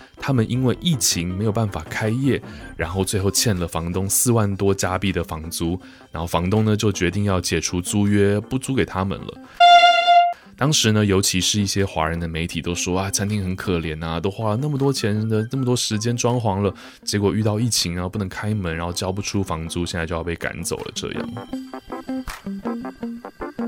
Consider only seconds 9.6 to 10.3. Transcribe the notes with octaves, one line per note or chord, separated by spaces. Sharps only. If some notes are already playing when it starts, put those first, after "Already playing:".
Already playing: F5